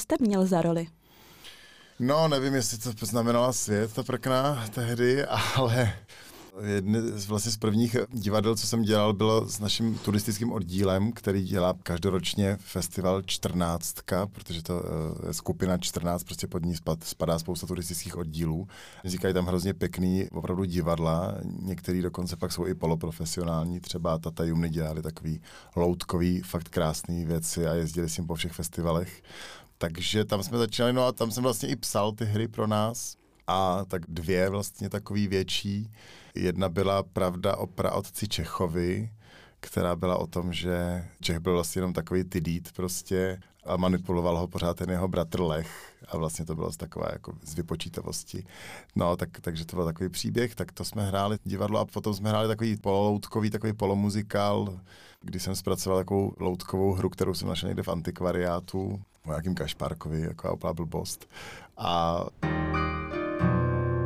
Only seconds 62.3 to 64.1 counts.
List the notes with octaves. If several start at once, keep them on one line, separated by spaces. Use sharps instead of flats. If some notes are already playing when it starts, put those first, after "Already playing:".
D#2 G3 F4 A4 A#6
D6 D#6 F#6 A#6 C7 D7
D#4 F4 D5
F2 B2 F#3